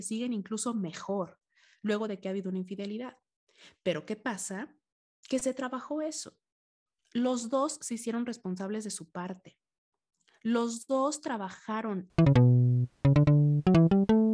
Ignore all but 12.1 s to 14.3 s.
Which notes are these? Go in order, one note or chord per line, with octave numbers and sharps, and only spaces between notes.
E3
C#3
B2
C#3
D3
D3
F#3
E3
G3
A3